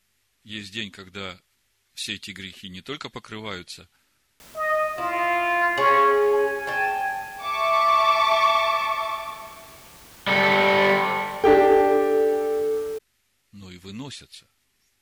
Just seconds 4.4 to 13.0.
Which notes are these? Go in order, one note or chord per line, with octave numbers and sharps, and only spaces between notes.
D#5
E4 F4
C#4 G#4 C#5
G#5
G5 A5
E5 A5 C#6 D6
G3 A4
D4 G4 A4 G5